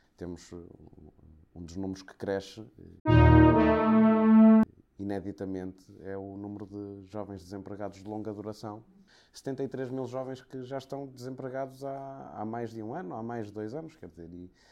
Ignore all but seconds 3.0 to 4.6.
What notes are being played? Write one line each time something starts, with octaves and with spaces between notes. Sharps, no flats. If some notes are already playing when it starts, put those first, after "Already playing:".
D#2 A#2 D#4
A3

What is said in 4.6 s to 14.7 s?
ineditamente é o número de jovens desempregados de longa duração. 73 mil jovens que já estão desempregados há, há mais de um ano, há mais de dois anos, quer dizer, e,